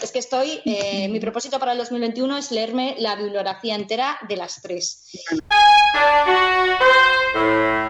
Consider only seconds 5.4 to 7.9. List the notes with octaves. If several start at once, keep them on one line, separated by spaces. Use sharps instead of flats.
G#5
D4
F#4
C5
A2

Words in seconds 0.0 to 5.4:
Es que estoy, eh, mi propósito para el 2021 es leerme la bibliografía entera de las tres.